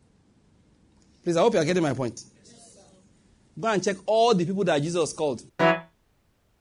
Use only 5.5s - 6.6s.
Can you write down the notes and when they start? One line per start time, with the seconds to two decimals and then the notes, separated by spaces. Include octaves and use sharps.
5.59 E3 F#3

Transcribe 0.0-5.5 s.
Please, I hope you are getting my point. Go and check all the people that Jesus called.